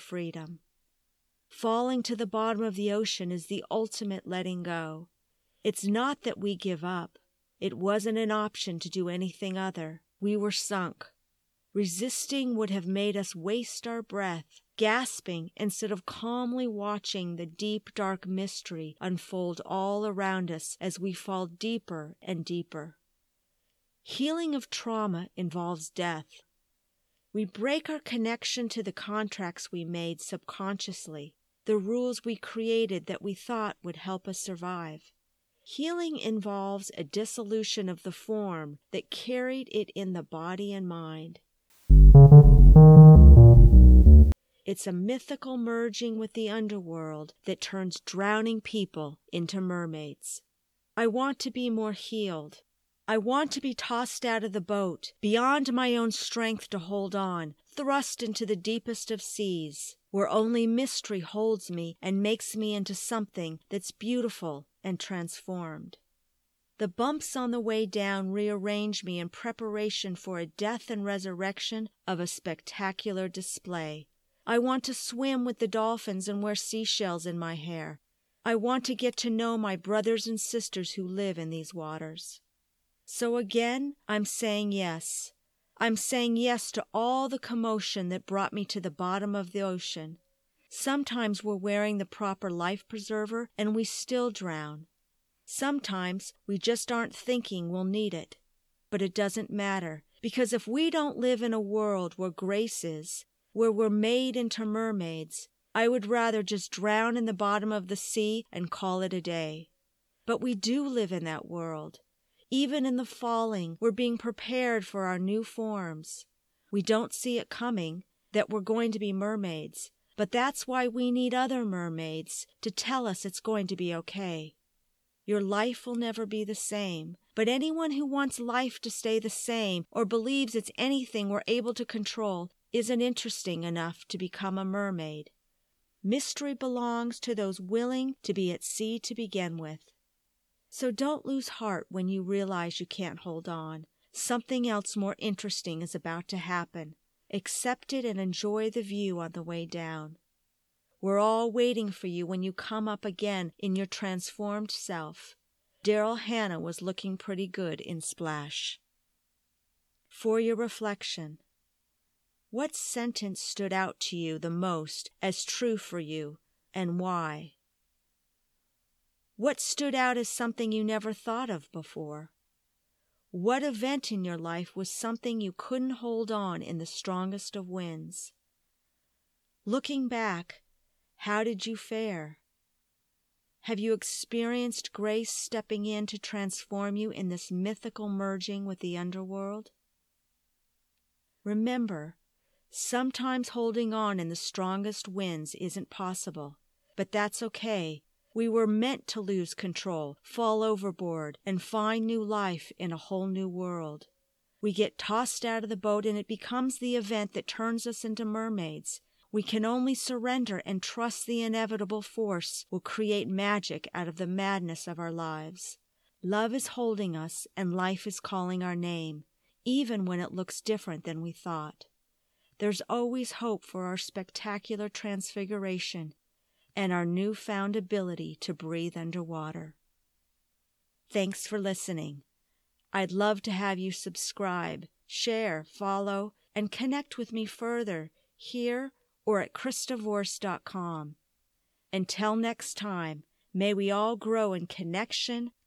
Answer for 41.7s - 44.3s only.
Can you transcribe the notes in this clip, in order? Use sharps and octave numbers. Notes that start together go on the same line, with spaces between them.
G1
C#3
D3
F1
F#1
D#3
D#3
C#2
A#2
F#1
B1
D2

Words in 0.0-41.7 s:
freedom. Falling to the bottom of the ocean is the ultimate letting go. It's not that we give up. It wasn't an option to do anything other. We were sunk. Resisting would have made us waste our breath, gasping instead of calmly watching the deep, dark mystery unfold all around us as we fall deeper and deeper. Healing of trauma involves death. We break our connection to the contracts we made subconsciously the rules we created that we thought would help us survive. Healing involves a dissolution of the form that carried it in the body and mind.